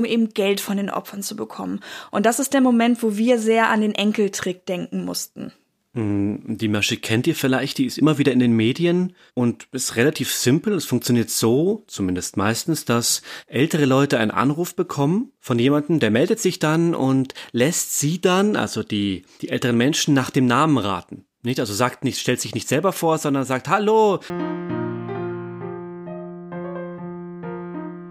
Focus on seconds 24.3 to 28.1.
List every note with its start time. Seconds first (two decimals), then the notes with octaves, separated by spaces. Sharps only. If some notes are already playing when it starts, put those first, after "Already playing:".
Already playing: F3
24.39 D#4
24.69 A#2 D#4
25.08 G4
25.15 F3 F4
25.61 F3 G4
26.06 F3 D#5
26.52 F3 C5
26.64 C#5
26.75 C5
26.98 F3
27.43 F3 A#4
27.74 D#4